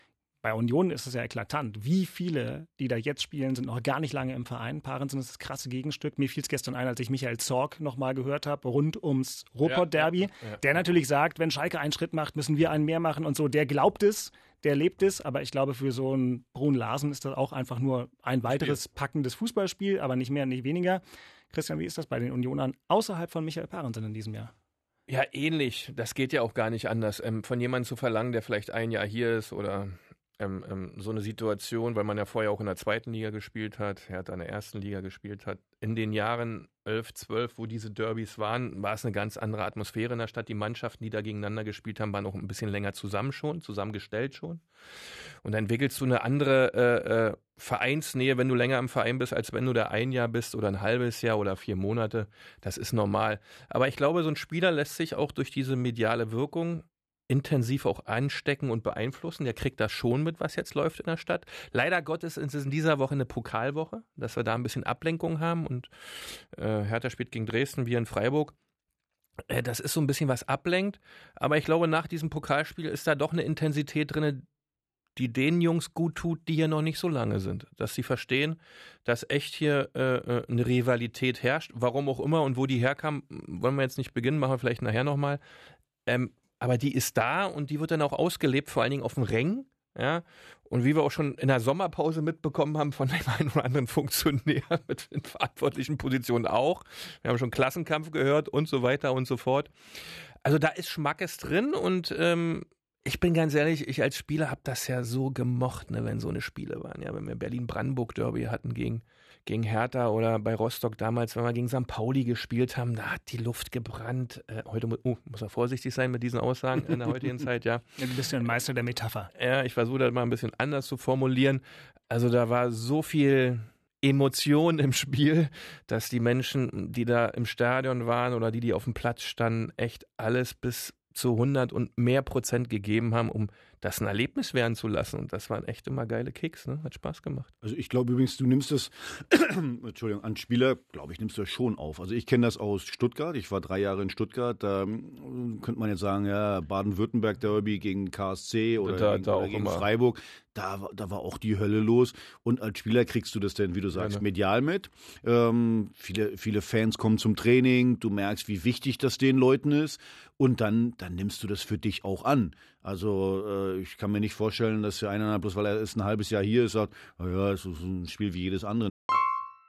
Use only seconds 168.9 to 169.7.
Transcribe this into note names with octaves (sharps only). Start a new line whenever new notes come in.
C6 C#6 E6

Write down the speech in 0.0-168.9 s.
bei Union ist es ja eklatant. Wie viele, die da jetzt spielen, sind noch gar nicht lange im Verein. Parensen ist das krasse Gegenstück. Mir fiel es gestern ein, als ich Michael Zorg nochmal gehört habe, rund ums Ruhrpott-Derby. Ja, ja, ja. Der natürlich sagt, wenn Schalke einen Schritt macht, müssen wir einen mehr machen und so. Der glaubt es, der lebt es. Aber ich glaube, für so einen Brun Larsen ist das auch einfach nur ein weiteres packendes Fußballspiel, aber nicht mehr, nicht weniger. Christian, wie ist das bei den Unionern außerhalb von Michael Parensen in diesem Jahr? Ja, ähnlich. Das geht ja auch gar nicht anders. Ähm, von jemandem zu verlangen, der vielleicht ein Jahr hier ist oder ähm, ähm, so eine Situation, weil man ja vorher auch in der zweiten Liga gespielt hat, er hat in der ersten Liga gespielt hat. In den Jahren 11, 12, wo diese Derbys waren, war es eine ganz andere Atmosphäre in der Stadt. Die Mannschaften, die da gegeneinander gespielt haben, waren auch ein bisschen länger zusammen schon, zusammengestellt schon. Und dann entwickelst du eine andere äh, äh, Vereinsnähe, wenn du länger im Verein bist, als wenn du da ein Jahr bist oder ein halbes Jahr oder vier Monate. Das ist normal. Aber ich glaube, so ein Spieler lässt sich auch durch diese mediale Wirkung intensiv auch anstecken und beeinflussen. Der kriegt das schon mit, was jetzt läuft in der Stadt. Leider Gottes ist es in dieser Woche eine Pokalwoche, dass wir da ein bisschen Ablenkung haben und äh, Hertha spielt gegen Dresden, wir in Freiburg. Äh, das ist so ein bisschen was ablenkt, aber ich glaube, nach diesem Pokalspiel ist da doch eine Intensität drin, die den Jungs gut tut, die hier noch nicht so lange sind. Dass sie verstehen, dass echt hier äh, äh, eine Rivalität herrscht, warum auch immer und wo die herkam, wollen wir jetzt nicht beginnen, machen wir vielleicht nachher nochmal. Ähm, aber die ist da und die wird dann auch ausgelebt, vor allen Dingen auf dem Rängen. Ja, und wie wir auch schon in der Sommerpause mitbekommen haben von dem einen oder anderen Funktionär mit in verantwortlichen Positionen auch. Wir haben schon Klassenkampf gehört und so weiter und so fort. Also da ist Schmackes drin und ähm, ich bin ganz ehrlich, ich als Spieler habe das ja so gemocht, ne, wenn so eine Spiele waren. Ja, wenn wir Berlin-Brandenburg-Derby hatten gegen, gegen Hertha oder bei Rostock damals, wenn wir gegen St. Pauli gespielt haben, da hat die Luft gebrannt. Äh, heute oh, muss man vorsichtig sein mit diesen Aussagen in der heutigen Zeit, ja. Ja, du bist ja ein Meister der Metapher. Ja, ich versuche das mal ein bisschen anders zu formulieren. Also da war so viel Emotion im Spiel, dass die Menschen, die da im Stadion waren oder die, die auf dem Platz standen, echt alles bis zu 100 und mehr Prozent gegeben haben, um das ein Erlebnis werden zu lassen. Und das waren echt immer geile Kicks, ne? Hat Spaß gemacht. Also ich glaube übrigens, du nimmst das, Entschuldigung, an Spieler, glaube ich, nimmst du das schon auf. Also ich kenne das aus Stuttgart. Ich war drei Jahre in Stuttgart. Da ähm, könnte man jetzt sagen, ja, Baden-Württemberg Derby gegen KSC oder, Da- gegen, da oder gegen immer. Freiburg. Da, war- da war auch die Hölle los. Und als Spieler kriegst du das denn, wie du sagst, Gerne. medial mit. Ähm, viele, viele Fans kommen zum Training. Du merkst, wie wichtig das den Leuten ist. Und dann, dann nimmst du das für dich auch an. Also äh, ich kann mir nicht vorstellen, dass der eine, bloß weil er ist ein halbes Jahr hier ist, sagt, "Ah ja, es ist ein Spiel wie jedes andere.